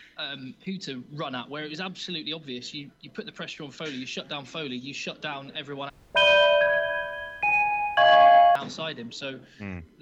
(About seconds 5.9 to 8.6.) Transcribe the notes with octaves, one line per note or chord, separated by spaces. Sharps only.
D5 E5 B5 G6 D#7 G7
G#6
G#5 D#7
D#5 F5 G#5 C#6 G#6 F#7